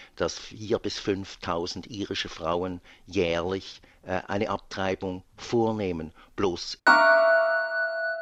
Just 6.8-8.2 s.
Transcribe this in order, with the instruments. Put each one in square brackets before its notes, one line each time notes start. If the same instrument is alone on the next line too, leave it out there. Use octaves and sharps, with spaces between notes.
[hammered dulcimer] E5 F5 [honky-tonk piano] A#5 C#6 D6 [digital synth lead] F#6